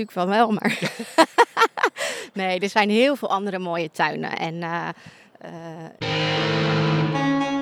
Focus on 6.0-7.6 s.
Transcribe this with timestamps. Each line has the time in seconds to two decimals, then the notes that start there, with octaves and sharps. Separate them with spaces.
6.02 D#3 C4
6.36 A2
7.14 C#4
7.40 C#4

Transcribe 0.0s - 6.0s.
natuurlijk wel wel, maar... nee, er zijn heel veel andere mooie tuinen. En eh, eh,